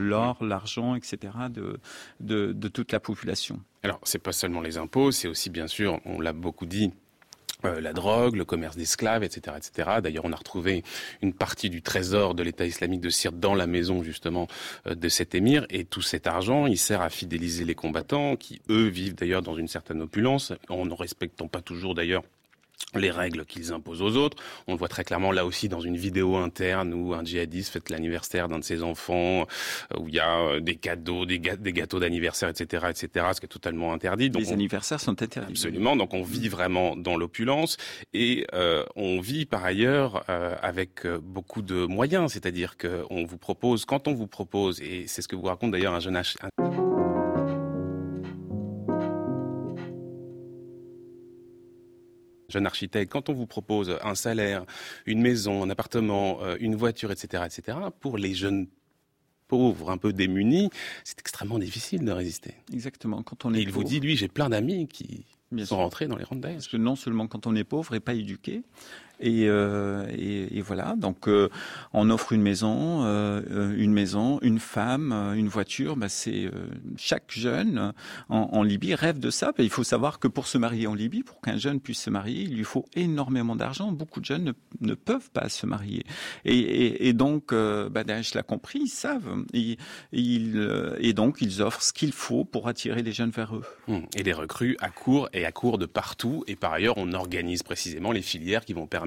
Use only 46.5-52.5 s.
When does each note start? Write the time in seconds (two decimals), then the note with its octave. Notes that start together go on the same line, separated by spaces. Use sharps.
46.58 C#3 F3 F4
46.77 F#3 F#4
46.91 D#4
46.97 F2 F3 F4
47.16 D#4
47.35 D#3 C#4
47.74 F#2
48.12 F#3
48.50 G#2
48.88 F3 D#4
49.27 C3
49.64 F3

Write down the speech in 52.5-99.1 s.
jeune architecte, quand on vous propose un salaire, une maison, un appartement, une voiture, etc., etc., pour les jeunes pauvre, un peu démuni, c'est extrêmement difficile de résister. Exactement. Quand on est et il vous dit, lui, j'ai plein d'amis qui sont rentrés dans les rangs de Parce que non seulement quand on est pauvre et pas éduqué, et, euh, et, et, voilà, donc euh, on offre une maison, euh, une maison, une femme, une voiture. Bah, c'est chaque jeune en, en, Libye rêve de ça. Bah, il faut savoir que pour se marier en Libye, pour qu'un jeune puisse se marier, il lui faut énormément d'argent. Beaucoup de jeunes ne, ne, peuvent pas se marier. Et, et donc, bah, Daesh l'a compris, ils savent. Et, et donc, ils offrent ce qu'il faut pour attirer les jeunes vers eux. Hum. Et les recrues à court et à court de partout. Et par ailleurs, on organise précisément les filières qui vont permettre